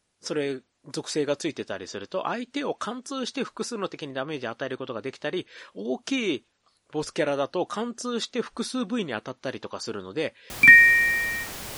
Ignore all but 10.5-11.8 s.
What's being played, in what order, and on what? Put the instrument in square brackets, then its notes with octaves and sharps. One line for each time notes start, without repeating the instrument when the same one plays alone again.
[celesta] A#6 D7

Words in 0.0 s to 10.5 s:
それ、属性がついてたりすると、相手を貫通して複数の敵にダメージ与えることができたり、大きいボスキャラだと貫通して複数部位に当たったりとかするので、